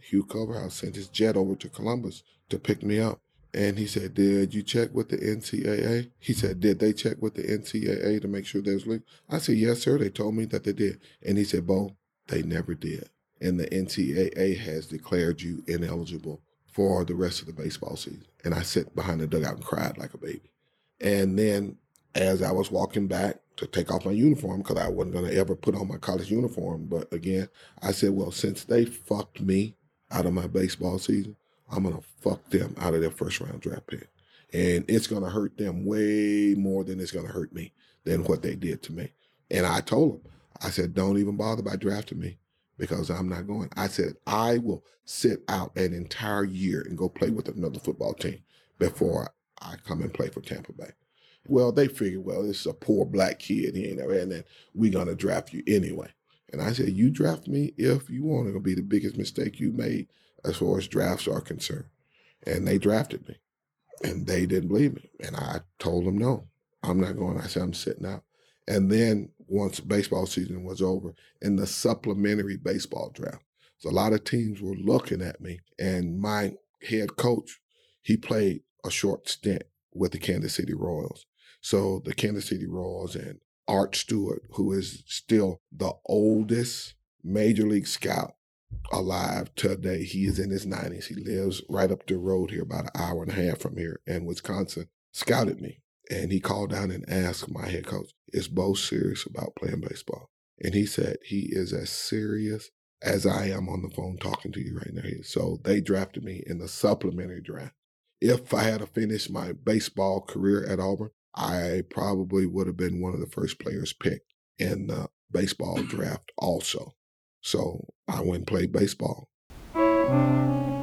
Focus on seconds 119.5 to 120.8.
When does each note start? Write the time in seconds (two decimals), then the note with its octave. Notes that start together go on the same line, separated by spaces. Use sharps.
119.75 E4 C#5
120.08 C3 D4
120.47 C#4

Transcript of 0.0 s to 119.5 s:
Hugh Culverhouse sent his jet over to Columbus to pick me up. And he said, did you check with the NCAA? He said, did they check with the NCAA to make sure there's legal? I said, yes, sir. They told me that they did. And he said, Bo, they never did and the NCAA has declared you ineligible for the rest of the baseball season. And I sat behind the dugout and cried like a baby. And then as I was walking back to take off my uniform, because I wasn't going to ever put on my college uniform, but again, I said, well, since they fucked me out of my baseball season, I'm going to fuck them out of their first round draft pick. And it's going to hurt them way more than it's going to hurt me than what they did to me. And I told them, I said, don't even bother by drafting me because I'm not going. I said, I will sit out an entire year and go play with another football team before I come and play for Tampa Bay. Well, they figured, well, this is a poor black kid. He ain't and then we're going to draft you anyway. And I said, you draft me if you want. to be the biggest mistake you made as far as drafts are concerned. And they drafted me and they didn't believe me. And I told them, no, I'm not going. I said, I'm sitting out. And then once baseball season was over in the supplementary baseball draft, so a lot of teams were looking at me and my head coach, he played a short stint with the Kansas City Royals. So the Kansas City Royals and Art Stewart, who is still the oldest major league scout alive today. He is in his 90s. He lives right up the road here, about an hour and a half from here in Wisconsin. Scouted me and he called down and asked my head coach, is Bo serious about playing baseball? And he said, he is as serious as I am on the phone talking to you right now. So they drafted me in the supplementary draft. If I had finished my baseball career at Auburn, I probably would have been one of the first players picked in the baseball draft also. So I went and played baseball